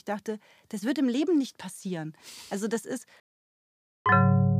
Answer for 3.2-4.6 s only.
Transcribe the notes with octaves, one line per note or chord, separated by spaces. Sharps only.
G#2 C#3 F#3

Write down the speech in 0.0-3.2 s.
dachte, das wird im Leben nicht passieren. Also das ist,